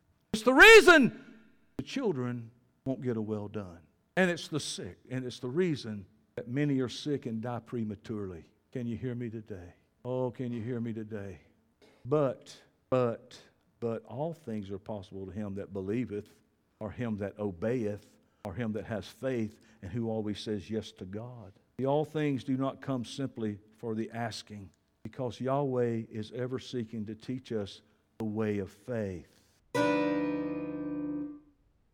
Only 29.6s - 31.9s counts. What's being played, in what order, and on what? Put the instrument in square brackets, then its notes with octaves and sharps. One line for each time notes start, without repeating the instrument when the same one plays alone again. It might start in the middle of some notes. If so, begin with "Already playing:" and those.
[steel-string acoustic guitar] D2 G#2 F3 D4 D#4 B4